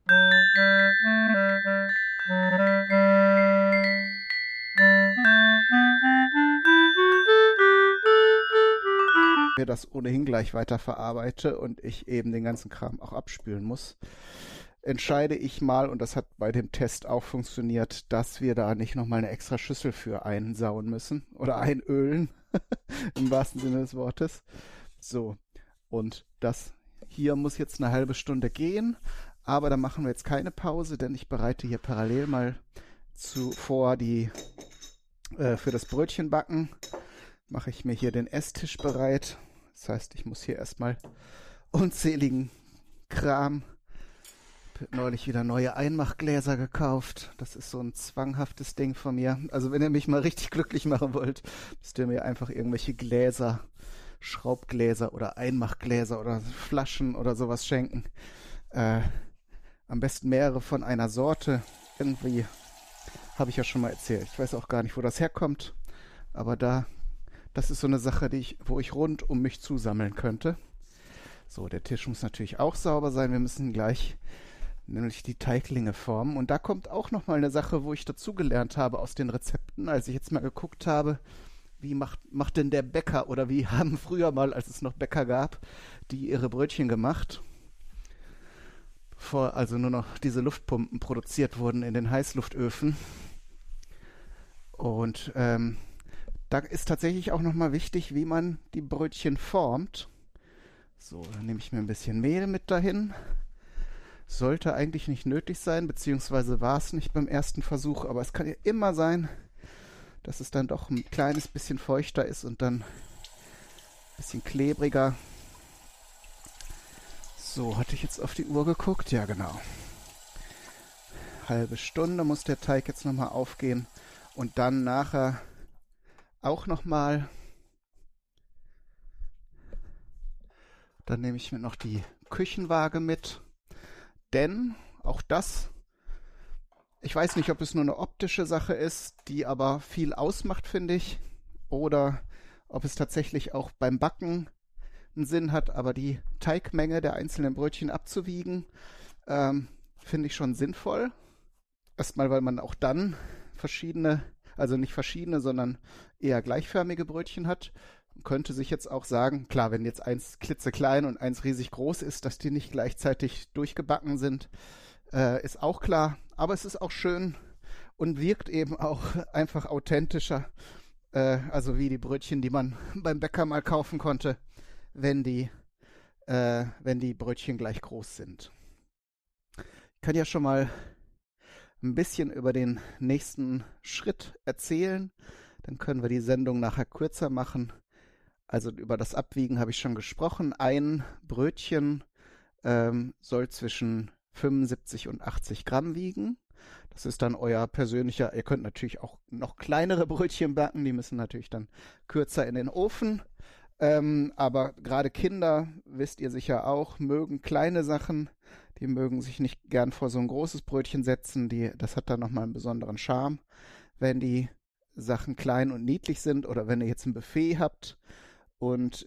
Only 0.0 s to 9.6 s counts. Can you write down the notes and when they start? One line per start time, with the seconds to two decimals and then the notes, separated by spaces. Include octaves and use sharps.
0.09 F#3 G6
0.31 A6
0.55 G3 B6
0.79 B6
1.02 A3
1.28 A3
1.34 G3
1.49 B6
1.64 G3
1.89 A6
1.96 B6
2.19 G6
2.28 F#3
2.43 A6
2.51 F#3
2.58 G3
2.67 B6
2.89 G3 C7
3.37 C7
3.72 C7
3.84 B6
4.30 B6
4.78 G3 A6
5.17 B3
5.24 A3 G6
5.72 B3
6.02 C4
6.34 D4
6.65 E4 G6
6.97 F#4
7.12 G6
7.28 A4
7.59 G4 F#6
8.05 A4 E6
8.52 A4 E6
8.84 G4
8.99 D6
9.08 F#6
9.15 E4 E6
9.23 D6
9.36 D4